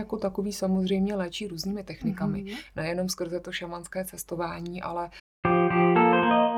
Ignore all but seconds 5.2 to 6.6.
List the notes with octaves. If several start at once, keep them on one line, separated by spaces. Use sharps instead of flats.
F3 G4
F3 G4
A#3 A4
C5
A#3
D#5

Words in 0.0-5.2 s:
jako takový samozřejmě léčí různými technikami. Mm-hmm. Nejenom skrze to šamanské cestování, ale